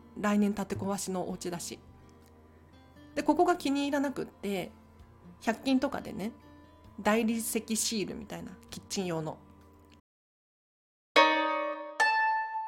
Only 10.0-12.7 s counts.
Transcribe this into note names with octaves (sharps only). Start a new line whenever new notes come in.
D#4 C#5 D5
A5